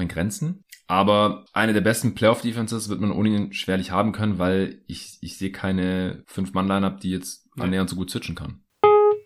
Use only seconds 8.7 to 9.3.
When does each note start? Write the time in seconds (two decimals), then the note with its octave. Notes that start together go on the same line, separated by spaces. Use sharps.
8.84 G#4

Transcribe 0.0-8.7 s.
in Grenzen. Aber eine der besten Playoff-Defenses wird man ohne ihn schwerlich haben können, weil ich, ich sehe keine Fünf-Mann-Line-Up, die jetzt annähernd so gut switchen kann.